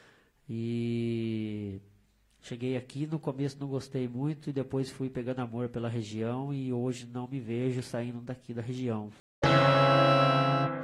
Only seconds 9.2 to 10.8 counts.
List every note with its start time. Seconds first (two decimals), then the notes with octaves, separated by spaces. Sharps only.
9.44 G1 C#3 E3 C4 C#5 E5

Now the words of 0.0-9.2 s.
E Cheguei aqui, no começo não gostei muito e depois fui pegando amor pela região e hoje não me vejo saindo daqui da região.